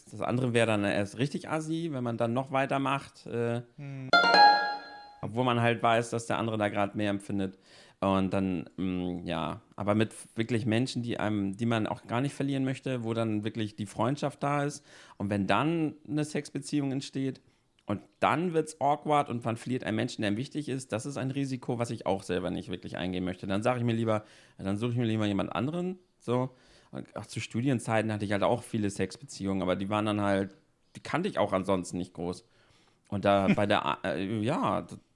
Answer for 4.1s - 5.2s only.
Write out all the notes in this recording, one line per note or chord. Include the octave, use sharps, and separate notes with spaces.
F5
A#4
G#5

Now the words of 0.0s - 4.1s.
Das andere wäre dann erst richtig assi, wenn man dann noch weitermacht, äh, mhm.